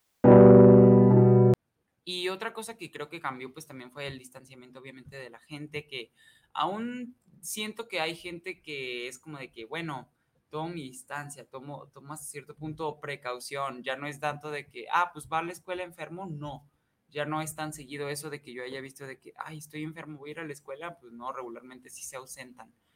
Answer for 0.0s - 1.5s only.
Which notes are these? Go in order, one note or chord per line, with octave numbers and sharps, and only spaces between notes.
B2 G3 B3
B2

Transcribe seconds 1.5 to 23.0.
Y otra cosa que creo que cambió pues también fue el distanciamiento obviamente de la gente que aún siento que hay gente que es como de que bueno tomo mi distancia, tomo, tomo hasta cierto punto precaución, ya no es tanto de que, ah, pues va a la escuela enfermo, no, ya no es tan seguido eso de que yo haya visto de que, ay, estoy enfermo, voy a ir a la escuela, pues no, regularmente sí se ausentan.